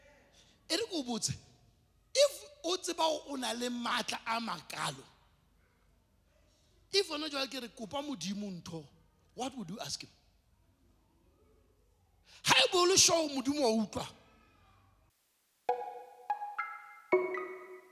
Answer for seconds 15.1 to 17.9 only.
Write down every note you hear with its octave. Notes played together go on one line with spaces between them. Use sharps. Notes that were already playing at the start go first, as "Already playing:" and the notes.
B4 F#5 G#5
G#5
E6 F6 G#6 C7
F#4 D#5 B5 C#7
D#6 B6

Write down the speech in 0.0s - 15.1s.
E re if o tseba o na if ona jwale ke re what would you ask him? Sure modimo wa utlwa?